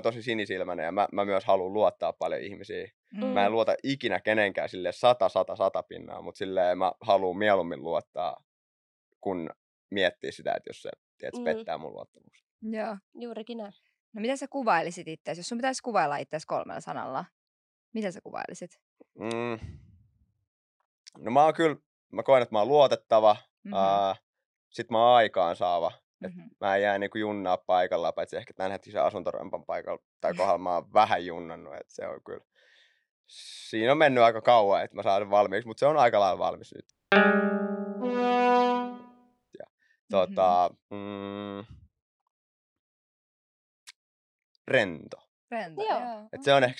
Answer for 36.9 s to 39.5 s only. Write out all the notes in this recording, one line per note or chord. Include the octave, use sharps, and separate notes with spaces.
G3 G#3
B3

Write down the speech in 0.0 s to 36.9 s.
tosi sinisilmäinen ja mä, mä myös haluan luottaa paljon ihmisiin. Mm. Mä en luota ikinä kenenkään sille sata, sata, sata pinnaa, mutta silleen mä haluan mieluummin luottaa, kun miettii sitä, että jos se tiedätkö, Mm. pettää mun luottamus. Joo. Juurikin näin. No miten sä kuvailisit itse, jos sun pitäisi kuvailla itseäsi kolmella sanalla? Miten sä kuvailisit? Mm. No mä oon kyllä, mä koen, että mä oon luotettava, Mhm. mm-hmm. sit mä oon aikaansaava. Et Mhm. mä en jää niinku junnaa paikalla, paitsi ehkä tämänhetkisen asuntorempan paikalla tai kohdalla mä oon vähän junnannut, että se on kyllä, siinä on mennyt aika kauan, että mä saan sen valmiiksi, mutta se on aika lailla valmis nyt.